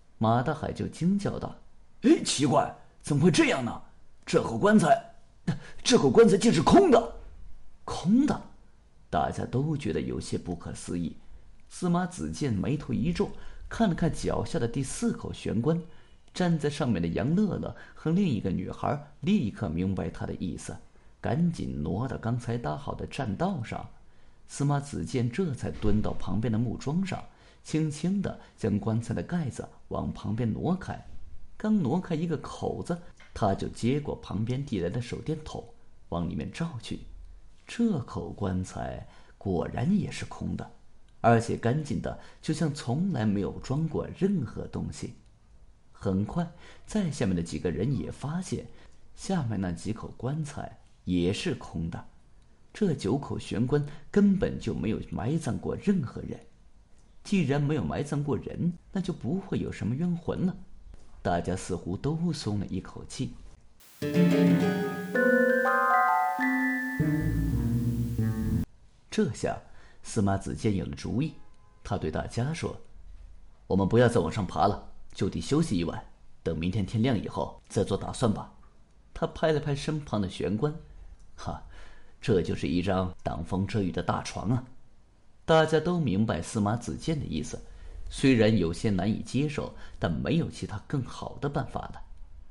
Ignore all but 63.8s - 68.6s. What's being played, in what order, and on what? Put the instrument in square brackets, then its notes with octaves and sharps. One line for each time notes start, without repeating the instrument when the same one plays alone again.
[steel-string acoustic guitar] D3
D3 F3 C#4 A4
C#4 D#4 F#4 G#4 A4 D5
C3 E3
F#3 G#4 G5
[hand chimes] A#3 B3 B4 C5 F#6 A6
G6
C#5 G5 C6 D#6 F6 G6
F#5 B6
A5
C4 A6 B6
[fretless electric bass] D3 D#3
A1
B1 A#2
A2
E1 E2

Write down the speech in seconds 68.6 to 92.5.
这下，司马子建有了主意。他对大家说：“我们不要再往上爬了，就地休息一晚，等明天天亮以后再做打算吧。”他拍了拍身旁的玄关：“哈，这就是一张挡风遮雨的大床啊！”大家都明白司马子建的意思，虽然有些难以接受，但没有其他更好的办法了。